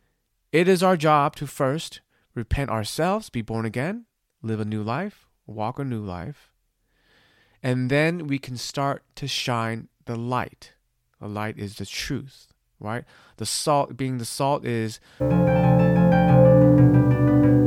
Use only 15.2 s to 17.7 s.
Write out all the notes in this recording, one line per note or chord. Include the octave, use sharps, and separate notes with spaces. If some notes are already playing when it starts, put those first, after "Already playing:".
Already playing: D2 C3 A3
F3 G#5
D2 G5
A5
C3 G#5
A3 A5
F3 G#5
D2 G5
C3 G#5
D4
B3
B2
G3
D4
B3
B2